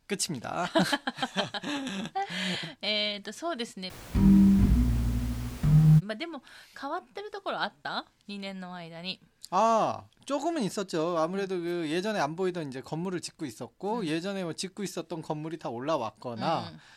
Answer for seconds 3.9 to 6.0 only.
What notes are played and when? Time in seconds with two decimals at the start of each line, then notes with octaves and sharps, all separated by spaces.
4.15 G3 D#4
4.59 A#1 B3
5.63 D#3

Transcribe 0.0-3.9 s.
끝입니다. えっと、そうですね。